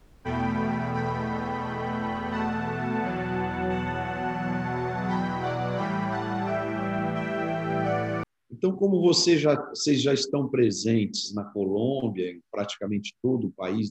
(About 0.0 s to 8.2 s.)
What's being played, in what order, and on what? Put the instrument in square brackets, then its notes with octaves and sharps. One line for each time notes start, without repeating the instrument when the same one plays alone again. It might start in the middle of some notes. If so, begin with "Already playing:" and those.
[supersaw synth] E2 B2 A3 G5 B5
G5 B5
F#5 A5
E2 B2 F#3
F#5 A5
G5 B5
D5 F#5
A2 E3 G3 G5 B5
F#5 A5
E5 G5
E5 G5
D5 F#5